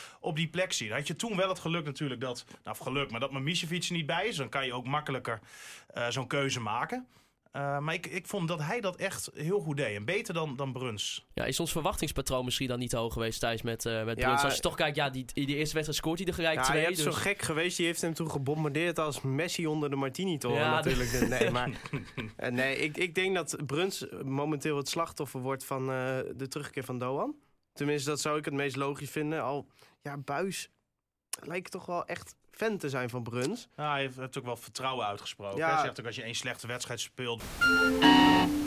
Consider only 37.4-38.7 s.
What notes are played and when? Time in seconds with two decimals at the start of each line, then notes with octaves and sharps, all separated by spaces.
37.61 C4 A4 F6
38.03 F2 D4 F#4 A#5